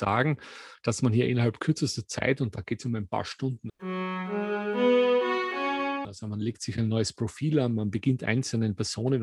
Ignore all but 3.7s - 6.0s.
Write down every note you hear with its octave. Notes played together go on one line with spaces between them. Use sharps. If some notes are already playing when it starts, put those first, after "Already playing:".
F#3
G#3
B3
F#4
C#4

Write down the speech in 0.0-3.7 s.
sagen, dass man hier innerhalb kürzester Zeit, und da geht es um ein paar Stunden,